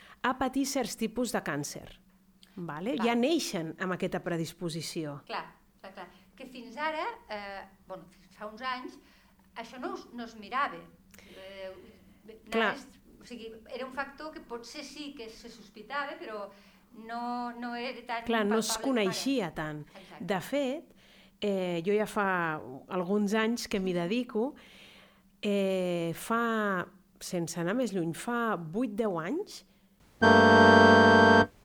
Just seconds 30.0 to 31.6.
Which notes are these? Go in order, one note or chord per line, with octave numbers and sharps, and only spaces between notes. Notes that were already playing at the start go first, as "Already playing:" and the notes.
G2 A3 A#3 G6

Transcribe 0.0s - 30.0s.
a patir certs tipus de càncer. Vale? Ja neixen amb aquesta predisposició. Clar, clar, clar. Que fins ara, eh, bueno, fa uns anys, això no, no es mirava. Eh, clar. És, o sigui, era un factor que potser sí que se sospitava, però no, no era tan... Clar, no es coneixia tant. Exacte. De fet, eh, jo ja fa alguns anys que m'hi dedico, eh, fa, sense anar més lluny, fa 8-10 anys,